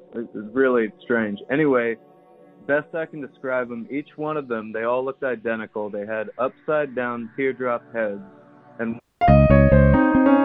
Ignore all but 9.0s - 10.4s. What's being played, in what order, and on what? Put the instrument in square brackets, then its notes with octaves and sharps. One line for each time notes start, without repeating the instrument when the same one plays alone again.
[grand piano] F5
[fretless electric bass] C#2 [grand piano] D#5
[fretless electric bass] C#2 [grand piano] C#5
[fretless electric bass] C#2 [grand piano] C5
[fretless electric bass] C4 [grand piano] D#4
[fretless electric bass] C4
[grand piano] C#4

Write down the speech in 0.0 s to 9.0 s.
It was really strange. Anyway, best I can describe them, each one of them, they all looked identical. They had upside down teardrop heads. And